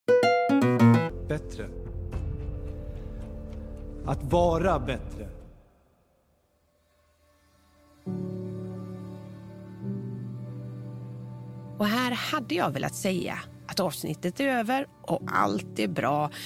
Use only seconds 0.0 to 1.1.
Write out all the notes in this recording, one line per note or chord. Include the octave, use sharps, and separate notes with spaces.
B4
F5
C#4
B2
A#2
E3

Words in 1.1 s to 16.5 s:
bättre. Att vara bättre. Och här hade jag velat säga att avsnittet är över och allt är bra.